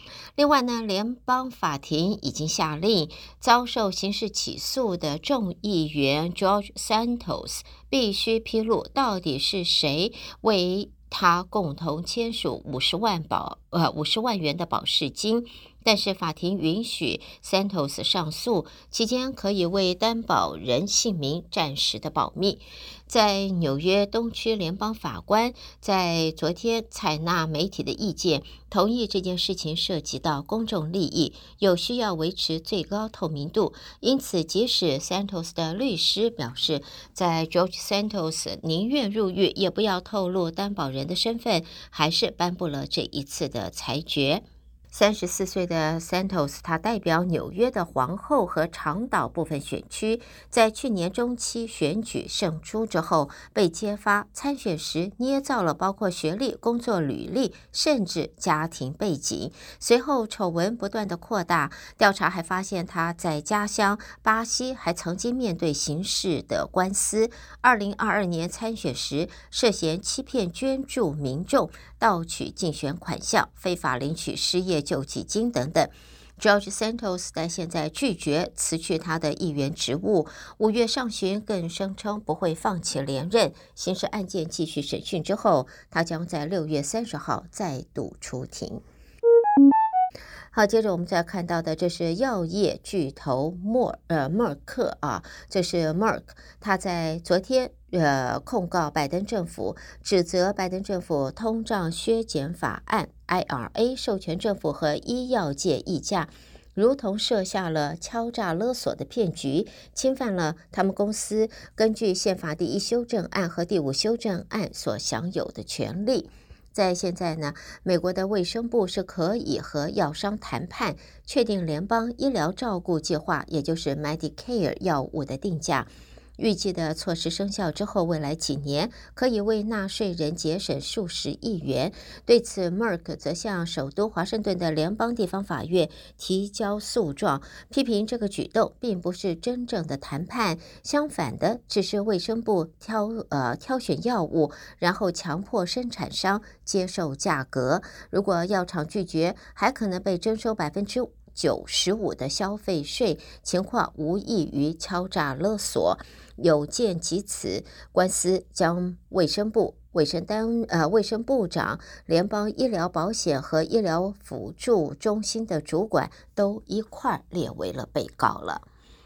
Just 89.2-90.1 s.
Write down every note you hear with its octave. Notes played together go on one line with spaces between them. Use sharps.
A#4
G#5
C#4
A5
F#5